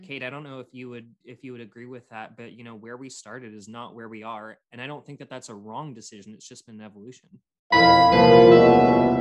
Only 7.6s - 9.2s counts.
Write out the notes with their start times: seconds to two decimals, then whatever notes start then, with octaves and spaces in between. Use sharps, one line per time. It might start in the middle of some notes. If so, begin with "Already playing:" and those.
7.72 E1 F2 E4 F5 G#5 B5
8.12 C2 A#2 F3 A#3 B4 C7
8.51 C#2 B2 E5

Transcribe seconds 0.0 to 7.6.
kate i don't know if you would if you would agree with that but you know where we started is not where we are and i don't think that that's a wrong decision it's just been an evolution